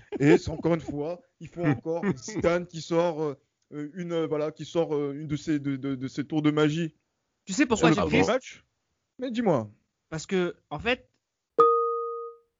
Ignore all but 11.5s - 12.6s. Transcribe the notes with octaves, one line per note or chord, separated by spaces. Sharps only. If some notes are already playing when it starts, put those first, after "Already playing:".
A#4 D#6